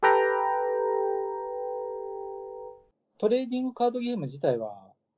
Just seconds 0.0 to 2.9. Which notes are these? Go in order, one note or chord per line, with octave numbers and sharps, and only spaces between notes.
G4 A4 B4 G5 A#5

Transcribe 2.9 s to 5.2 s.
トレーディングカードゲーム自体は